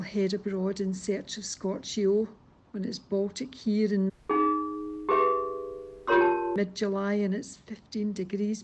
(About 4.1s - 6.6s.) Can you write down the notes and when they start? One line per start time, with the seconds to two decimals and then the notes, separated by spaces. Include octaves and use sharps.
4.30 D#4 G#4
5.09 G4 G#4 B4 E5
6.07 F4 G4 A#4 C#5 C6 E6
6.21 A5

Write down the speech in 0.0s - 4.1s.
head abroad in search of Scotch Scorchio when it's Baltic here in